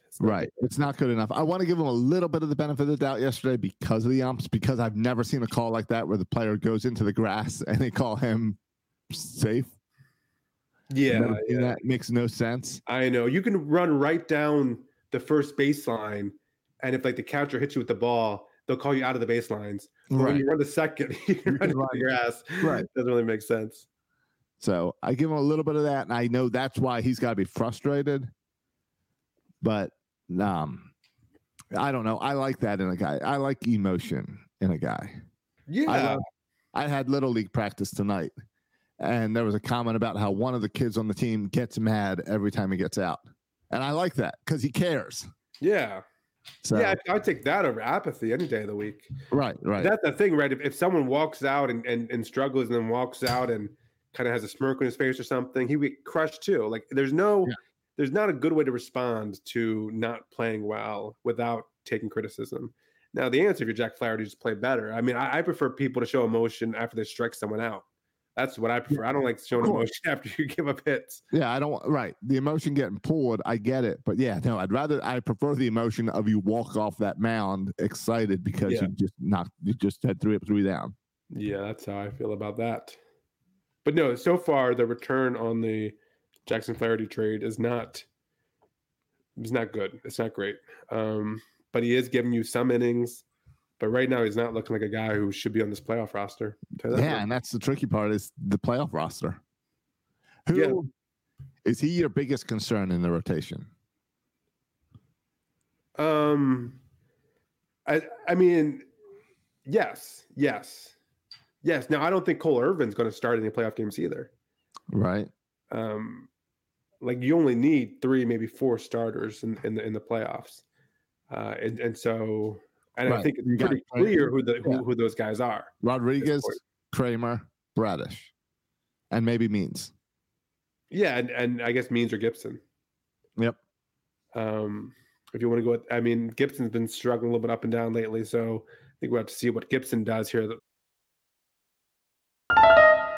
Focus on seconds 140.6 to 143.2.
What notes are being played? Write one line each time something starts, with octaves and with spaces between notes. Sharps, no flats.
F6
A5
E5
F6
D#5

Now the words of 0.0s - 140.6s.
It's not Right. It's not good enough. I want to give him a little bit of the benefit of the doubt yesterday because of the umps, because I've never seen a call like that where the player goes into the grass and they call him safe. Yeah, yeah. That makes no sense. I know. You can run right down the first baseline, and if like the catcher hits you with the ball, they'll call you out of the baselines. But when you run the second, you run run. the grass. Right. Doesn't really make sense. So I give him a little bit of that, and I know that's why he's got to be frustrated. But um, I don't know. I like that in a guy. I like emotion in a guy. Yeah. I, love- I had little league practice tonight, and there was a comment about how one of the kids on the team gets mad every time he gets out, and I like that because he cares. yeah. So yeah. I- I'd take that over apathy any day of the week. right, right, That's the thing, right? If, if someone walks out and, and, and struggles and then walks out and kind of has a smirk on his face or something, he would get crushed too. Like there's no, Yeah. there's not a good way to respond to not playing well without taking criticism. Now the answer, if you're Jack Flaherty, just play better. I mean, I, I prefer people to show emotion after they strike someone out. That's what I prefer. I don't like showing emotion after you give up hits. yeah. I don't right. The emotion getting pulled, I get it, but yeah, no, I'd rather I prefer the emotion of you walk off that mound excited because Yeah. you just knocked, you just had three up, three down. Yeah, that's how I feel about that. But no, so far the return on the Jackson Flaherty trade is not is not good. It's not great. Um, but he is giving you some innings. But right now he's not looking like a guy who should be on this playoff roster. Tell you that Yeah, and that's the tricky part is the playoff roster. Who is Yeah. he your biggest concern in the rotation? Um, I I mean, yes, yes, yes. Now I don't think Cole Irvin's going to start any playoff games either. Right. um, like you only need three, maybe four starters in, in the in the playoffs, uh, and and so and I Right. think it's You got- pretty clear who the who, Yeah. who those guys are. Rodriguez. Kremer, Bradish, and maybe Means. Yeah, and, and I guess Means or Gibson. Yep. Um, if you want to go, with, I mean, Gibson's been struggling a little bit up and down lately, so I think we'll have to see what Gibson does here the,